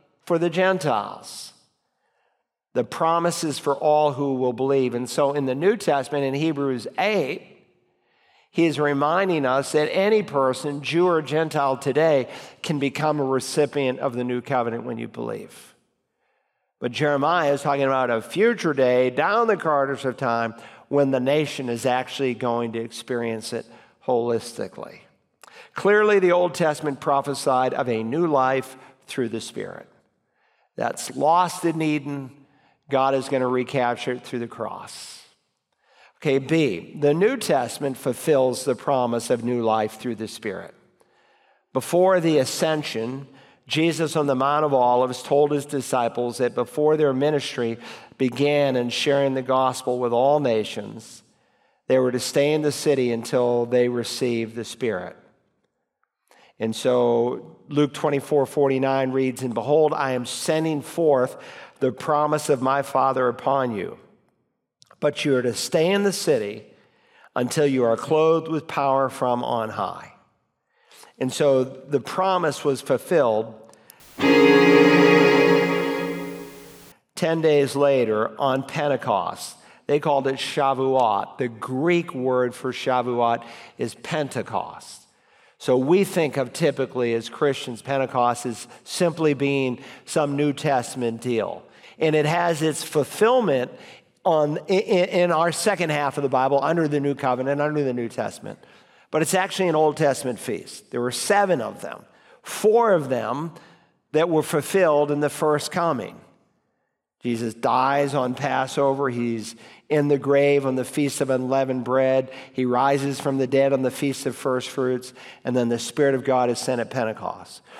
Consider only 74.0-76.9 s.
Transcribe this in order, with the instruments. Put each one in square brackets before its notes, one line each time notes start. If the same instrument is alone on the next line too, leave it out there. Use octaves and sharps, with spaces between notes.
[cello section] D3 F3 C#4 G#4 A#4